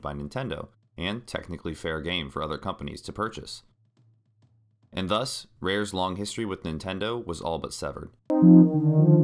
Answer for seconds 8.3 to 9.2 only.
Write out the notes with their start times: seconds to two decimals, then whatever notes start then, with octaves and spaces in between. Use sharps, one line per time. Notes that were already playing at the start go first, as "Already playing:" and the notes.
Already playing: C4 D#4
8.42 F3
8.60 D#3
8.73 D3
8.85 D#3
8.98 F3